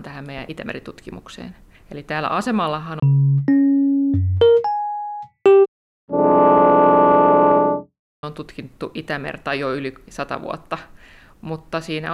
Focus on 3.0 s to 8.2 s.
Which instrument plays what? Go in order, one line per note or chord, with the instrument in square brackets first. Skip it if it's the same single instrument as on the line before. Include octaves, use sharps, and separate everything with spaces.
[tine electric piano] C#3
C#4
F#2
A#4
G#5
G4
[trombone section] C2 F2 G#3 D4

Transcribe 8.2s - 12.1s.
on tutkittu Itämerta jo yli sata vuotta, mutta siinä